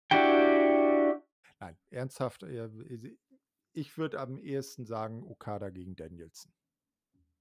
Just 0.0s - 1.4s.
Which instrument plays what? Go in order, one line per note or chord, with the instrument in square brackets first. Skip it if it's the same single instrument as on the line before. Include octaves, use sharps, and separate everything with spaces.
[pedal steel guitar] D4 E4 F#4 G4 G5